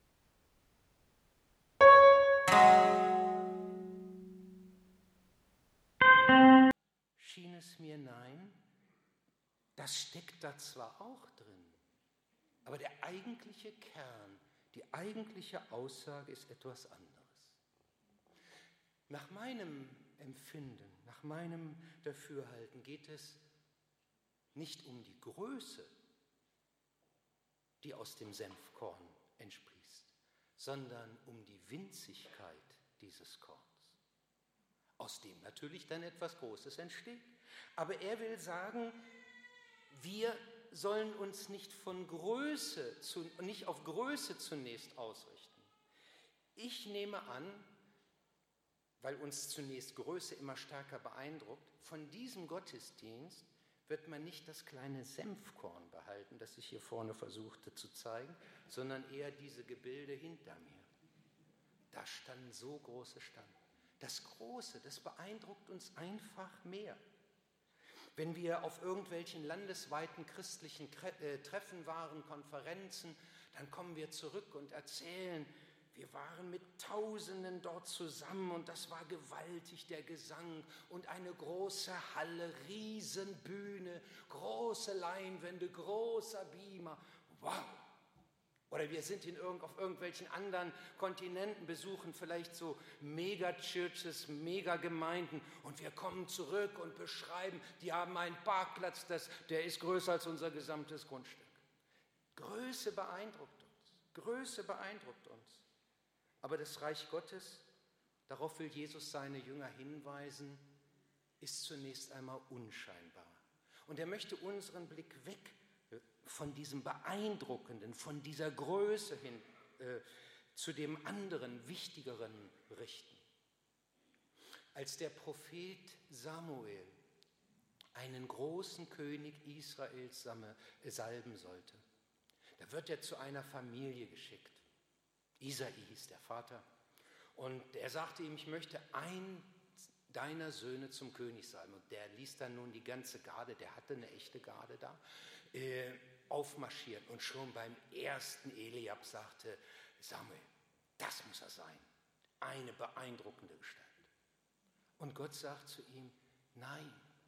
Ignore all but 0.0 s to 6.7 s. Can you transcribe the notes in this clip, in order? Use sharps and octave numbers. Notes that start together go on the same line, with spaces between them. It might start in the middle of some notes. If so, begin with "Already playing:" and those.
C#5
F#3 G#3
C5
C4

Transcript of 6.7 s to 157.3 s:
schien es mir, nein, das steckt da zwar auch drin, aber der eigentliche Kern, die eigentliche Aussage ist etwas anderes. Nach meinem Empfinden, nach meinem Dafürhalten geht es nicht um die Größe, die aus dem Senfkorn entsprießt, sondern um die Winzigkeit dieses Korns, aus dem natürlich dann etwas Großes entsteht. Aber er will sagen, wir sollen uns nicht von Größe, zu, nicht auf Größe zunächst ausrichten. Ich nehme an, weil uns zunächst Größe immer stärker beeindruckt, von diesem Gottesdienst wird man nicht das kleine Senfkorn behalten, das ich hier vorne versuchte zu zeigen, sondern eher diese Gebilde hinter mir. Da standen so große Stangen. Das Große, das beeindruckt uns einfach mehr. Wenn wir auf irgendwelchen landesweiten christlichen äh, Treffen waren, Konferenzen, dann kommen wir zurück und erzählen, wir waren mit Tausenden dort zusammen und das war gewaltig, der Gesang und eine große Halle, Riesenbühne, große Leinwände, großer Beamer. Wow! Oder wir sind in irgend, auf irgendwelchen anderen Kontinenten, besuchen vielleicht so Mega-Churches, Mega-Gemeinden und wir kommen zurück und beschreiben, die haben einen Parkplatz, das, der ist größer als unser gesamtes Grundstück. Größe beeindruckt uns. Größe beeindruckt uns. Aber das Reich Gottes, darauf will Jesus seine Jünger hinweisen, ist zunächst einmal unscheinbar. Und er möchte unseren Blick weg äh, von diesem Beeindruckenden, von dieser Größe hin äh, zu dem anderen, wichtigeren richten. Als der Prophet Samuel einen großen König Israels salben sollte, da wird er zu einer Familie geschickt. Isai hieß der Vater. Und er sagte ihm, ich möchte ein deiner Söhne zum König sein. Und der ließ dann nun die ganze Garde, der hatte eine echte Garde da, äh, aufmarschieren. Und schon beim ersten Eliab sagte Samuel, das muss er sein. Eine beeindruckende Gestalt. Und Gott sagt zu ihm, nein,